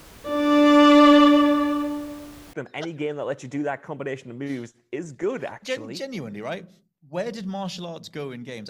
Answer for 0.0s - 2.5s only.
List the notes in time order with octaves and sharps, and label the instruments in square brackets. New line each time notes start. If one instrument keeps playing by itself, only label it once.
[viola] D4 D5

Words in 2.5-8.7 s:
them. Any game that lets you do that combination of moves is good, actually. Gen- genuinely, right? where did martial arts go in games?